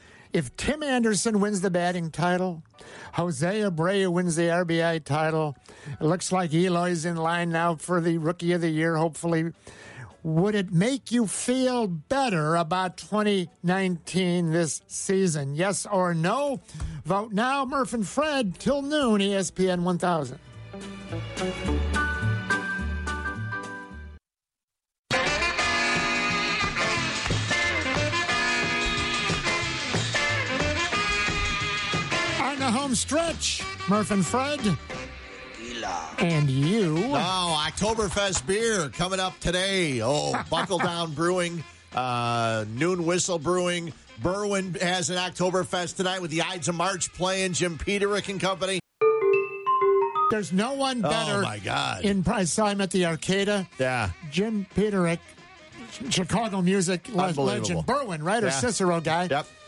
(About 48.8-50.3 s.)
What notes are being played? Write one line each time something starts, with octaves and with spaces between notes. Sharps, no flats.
A4
G4
E7
C6
G4
A#5
D#6